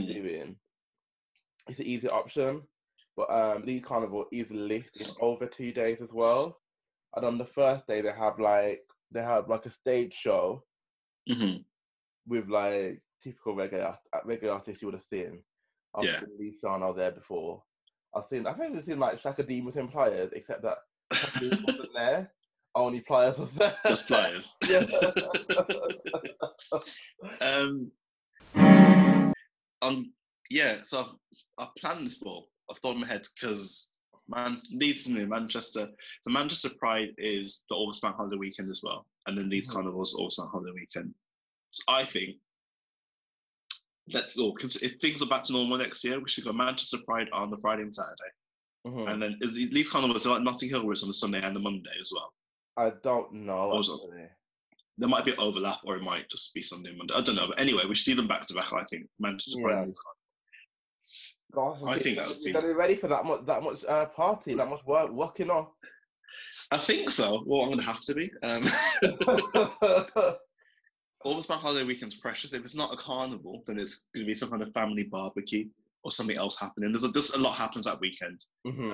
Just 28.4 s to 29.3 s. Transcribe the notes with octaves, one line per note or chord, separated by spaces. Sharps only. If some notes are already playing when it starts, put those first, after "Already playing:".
D#3 F#3 G3 A3 C#4